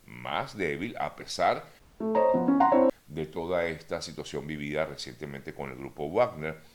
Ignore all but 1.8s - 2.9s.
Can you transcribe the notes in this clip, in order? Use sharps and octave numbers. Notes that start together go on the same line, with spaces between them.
A3
C5 C#5 D#5 A#5
F3 B3
C#4
F#5 A#5 C6
C4 D4 E4 C5 C#5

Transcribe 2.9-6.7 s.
de toda esta situación vivida recientemente con el grupo Wagner.